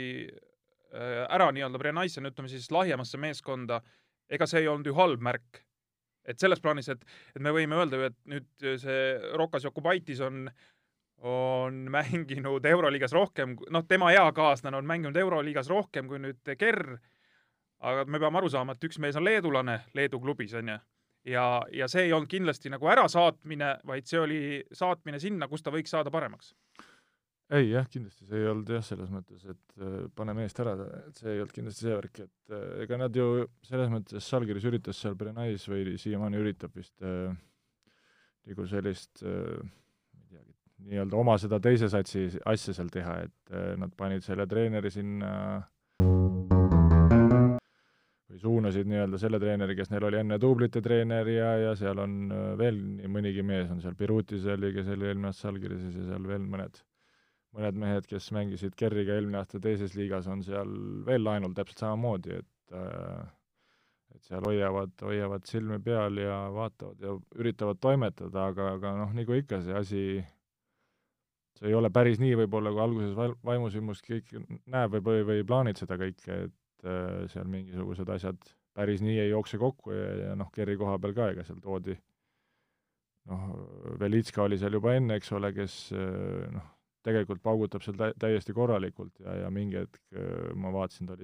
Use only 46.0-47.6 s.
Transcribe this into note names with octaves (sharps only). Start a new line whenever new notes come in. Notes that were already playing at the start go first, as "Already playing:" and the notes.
Already playing: F#2
F#2
E2
E2
A#2
B2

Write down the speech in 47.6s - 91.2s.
või suunasid nii-öelda selle treeneri, kes neil oli enne duublite treener ja, ja seal on äh, veel nii mõnigi mees, on seal. Birutis oli, kes oli eelmine aasta Salgirises ja seal veel mõned, mõned mehed, kes mängisid Kerriga eelmine aasta teises liigas, on seal veel laenul täpselt samamoodi, et äh, et seal hoiavad, hoiavad silmi peal ja vaatavad ja üritavad toimetada, aga, aga noh, nagu ikka, see asi, see ei ole päris nii võib-olla, kui alguses vaimusündmust kõik näeb või, või plaanid seda kõike, et Äh, seal mingisugused asjad päris nii ei jookse kokku ja, ja noh, Kerri koha peal ka, ega seal toodi noh, Velitska oli seal juba enne, eks ole, kes äh, noh, tegelikult paugutab seal tä-, täiesti korralikult ja, ja mingi hetk äh, ma vaatasin, ta oli